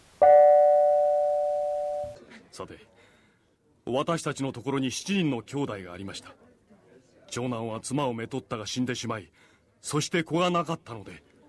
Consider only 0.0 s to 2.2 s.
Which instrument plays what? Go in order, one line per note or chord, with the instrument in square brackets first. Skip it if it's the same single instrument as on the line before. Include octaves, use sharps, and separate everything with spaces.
[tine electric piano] D5 F#5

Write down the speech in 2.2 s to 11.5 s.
さて 私たちのところに7人の兄弟がありました 長男は妻をめとったが死んでしまいそして子がなかったので